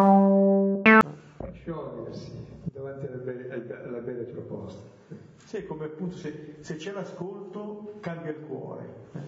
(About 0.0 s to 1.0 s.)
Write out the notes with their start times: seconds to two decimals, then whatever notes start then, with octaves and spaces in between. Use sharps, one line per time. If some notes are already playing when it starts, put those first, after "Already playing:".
Already playing: G3
0.86 A3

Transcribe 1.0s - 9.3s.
a sciogliersi davanti alle belle, alle belle proposte. Sì, come appunto se, se, c'è l'ascolto cambia il cuore, eh?